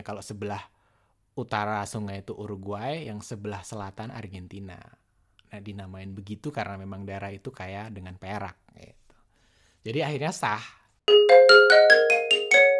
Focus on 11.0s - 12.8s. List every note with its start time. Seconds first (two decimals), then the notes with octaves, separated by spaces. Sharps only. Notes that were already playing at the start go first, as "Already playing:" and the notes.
11.08 G#4
11.29 C5 F5
11.49 G#4 F6
11.70 D#5 F#5 F#6
11.90 A#4 G#6
12.10 F5 D#7
12.31 G#4 F7
12.51 C#5 F#5 C#7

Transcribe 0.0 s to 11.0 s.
kalau sebelah utara sungai itu Uruguay, yang sebelah selatan Argentina. Nah, dinamain begitu karena memang daerah itu kaya dengan perak gitu. Jadi akhirnya sah.